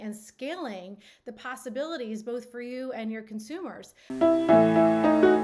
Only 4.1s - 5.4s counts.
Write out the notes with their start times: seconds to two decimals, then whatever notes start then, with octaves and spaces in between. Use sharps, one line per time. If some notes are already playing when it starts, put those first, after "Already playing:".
Already playing: C3
4.21 E4
4.49 A2 E3 E4
4.76 E4
5.04 D#4
5.23 F#4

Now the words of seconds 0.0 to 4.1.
and scaling the possibilities both for you and your consumers.